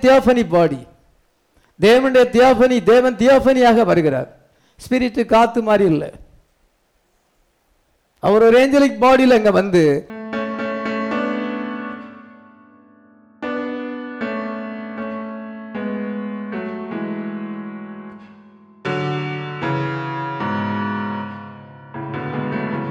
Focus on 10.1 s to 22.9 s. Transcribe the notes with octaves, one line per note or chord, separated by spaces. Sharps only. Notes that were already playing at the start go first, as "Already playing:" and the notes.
Already playing: A3
A3 C#4
A3 C#4
A3 C#4
B3 D4
B3 D4
A3 C#4
A3 C#4
G#3 B3
F#3 A3
E3 G#3
D3 F#3
C#3 E3
G#2 B2
A2 C#3
B2 D3
G#3 B3
F#3 A3
C#3 E3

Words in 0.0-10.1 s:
தியோஃபனி பாடி தேவனுடைய தியோஃபனி தேவன் தியோஃபனியாக வருகிறார். ஸ்பிரிட் காத்து மாதிரி இல்லை. அவர் ஒரு ஏஞ்சலிக் பாடியில் அங்கே வந்து